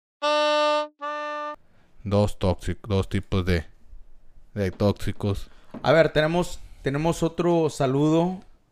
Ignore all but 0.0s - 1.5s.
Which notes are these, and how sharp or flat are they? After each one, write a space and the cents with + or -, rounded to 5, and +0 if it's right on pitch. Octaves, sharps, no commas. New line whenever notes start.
D4 +35
D4 +20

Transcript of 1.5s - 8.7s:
dos tóxicos, dos tipos de, de tóxicos. A ver, tenemos, tenemos otro saludo.